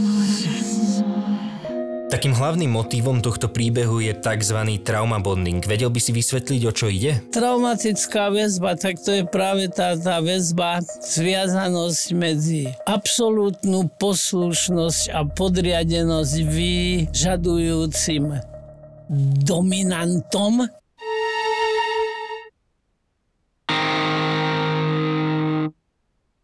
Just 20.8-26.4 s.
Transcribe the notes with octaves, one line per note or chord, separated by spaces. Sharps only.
A4 A#5
D#3 C4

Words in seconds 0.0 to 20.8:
mala rada. Takým hlavným motívom tohto príbehu je tzv. trauma bonding. Vedel by si vysvetliť, o čo ide? Traumatická väzba, tak to je práve tá, tá väzba, zviazanosť medzi absolútnu poslušnosť a podriadenosť vyžadujúcim dominantom